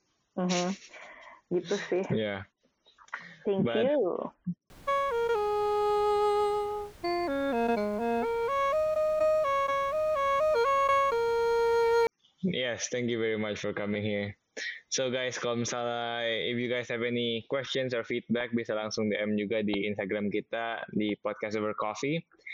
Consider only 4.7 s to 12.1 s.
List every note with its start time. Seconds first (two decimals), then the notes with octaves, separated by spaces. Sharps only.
4.88 C#5
5.11 A#4
5.29 A#4
5.35 G#4
7.04 F4
7.28 C#4
7.52 A#3
7.68 A#3
7.76 G#3
7.99 A#3
8.24 A#4
8.48 C#5
8.73 D#5
8.96 D#5
9.20 D#5
9.44 C#5
9.68 C#5
9.92 D#5
10.16 C#5
10.40 D#5
10.55 A#4
10.65 C#5
10.89 C#5
11.12 A#4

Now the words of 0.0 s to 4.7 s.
mm-hmm. gitu sih yeah. Thank but, you.